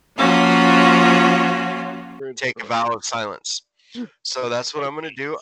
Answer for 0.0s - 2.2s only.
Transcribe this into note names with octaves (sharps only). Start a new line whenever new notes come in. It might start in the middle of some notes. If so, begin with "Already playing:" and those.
F3 A#3 C#4 F4 F#4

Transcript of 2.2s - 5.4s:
take a vow of silence. So that's what I'm gonna do.